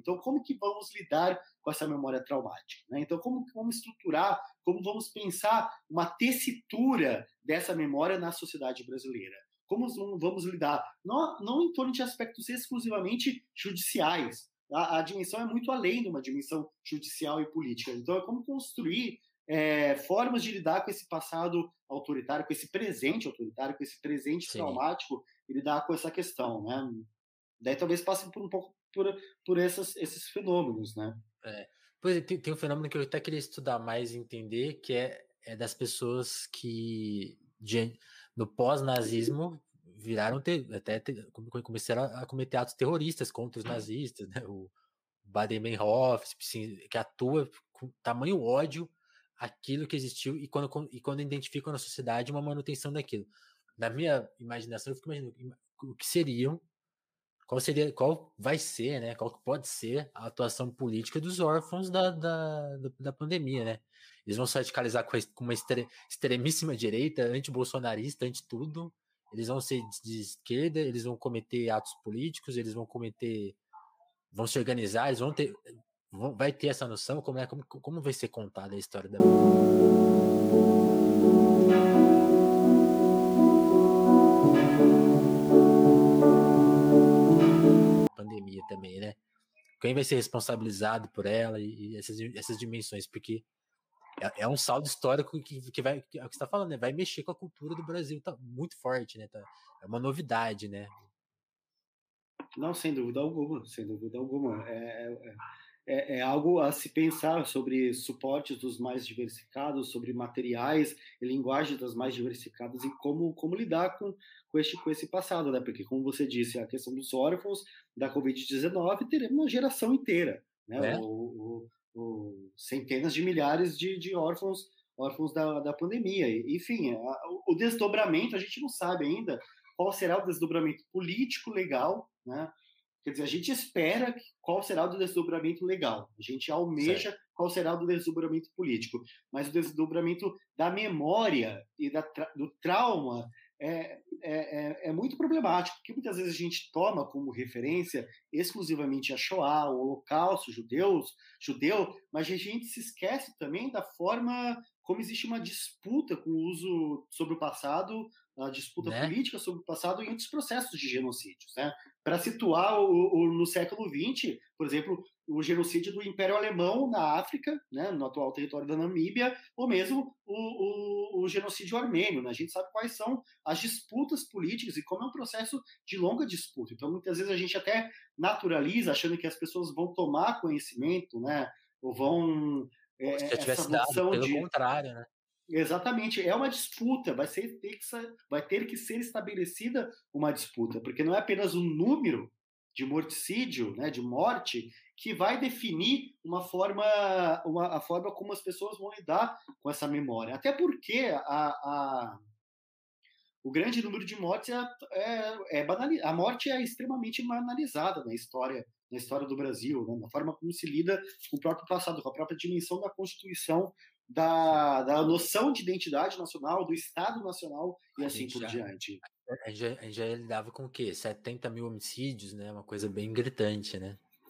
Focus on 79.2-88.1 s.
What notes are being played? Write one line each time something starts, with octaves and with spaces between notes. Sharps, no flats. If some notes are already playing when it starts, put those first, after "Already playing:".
Already playing: G#2 F#3 A3
G#2
F#3 A3
G#2
F#3 A3
G#2
F#3 A3
F#3
B3 E4
F#3
B3 E4
F#3
B3 E4
F#3
B3 E4
D3
A3 D4 F#4
D3
A3 D4 F#4
D3
A3 D4 F#4
D3
A3 D4 F#4
E3
A3 D4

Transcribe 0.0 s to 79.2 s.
Então, como que vamos lidar com essa memória traumática? Né? Então, como vamos estruturar, como vamos pensar uma tessitura dessa memória na sociedade brasileira? Como vamos lidar? Não, não em torno de aspectos exclusivamente judiciais, a, a, dimensão é muito além de uma dimensão judicial e política. Então, é como construir é, formas de lidar com esse passado autoritário, com esse presente autoritário, com esse presente Sim. traumático e lidar com essa questão, né? Daí talvez passe por um pouco por, por essas, esses fenômenos, né? É. Pois é, tem, tem um fenômeno que eu até queria estudar mais e entender, que é, é das pessoas que de, no pós-nazismo viraram ter, até ter, começaram a cometer atos terroristas contra os nazistas, né? O, Baden-Meinhof, que atua com tamanho ódio aquilo que existiu e quando, e quando identificam na sociedade uma manutenção daquilo. Na minha imaginação, eu fico imaginando o que seriam, qual seria, qual vai ser, né? Qual pode ser a atuação política dos órfãos da, da, da pandemia, né? Eles vão se radicalizar com, uma extremíssima direita, anti-bolsonarista, anti-tudo. Eles vão ser de esquerda, eles vão cometer atos políticos, eles vão cometer. vão se organizar, eles vão ter. Vão, vai ter essa noção como, é, como, como vai ser contada a história da